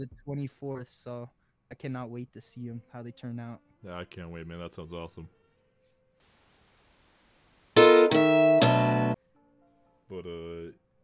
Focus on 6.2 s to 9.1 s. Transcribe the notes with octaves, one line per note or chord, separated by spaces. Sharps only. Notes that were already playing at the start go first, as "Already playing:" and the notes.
B3 F4 A4 A#4 D#5
D#3 E5
D2 B2 F#3 B4 A5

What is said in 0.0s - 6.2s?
the 24th, so I cannot wait to see them how they turn out. Yeah, I can't wait, man. That sounds awesome.